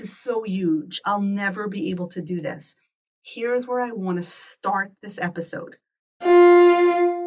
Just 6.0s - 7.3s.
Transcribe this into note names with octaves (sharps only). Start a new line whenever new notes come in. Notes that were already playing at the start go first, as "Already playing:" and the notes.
F4